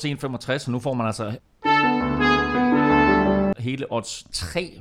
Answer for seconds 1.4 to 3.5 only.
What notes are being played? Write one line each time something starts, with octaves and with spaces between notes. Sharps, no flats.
D3 A4
B3
D2
B3 G#4
B3
B3
D3 A4
D2
G3
G3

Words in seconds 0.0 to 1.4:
1,65, og nu får man altså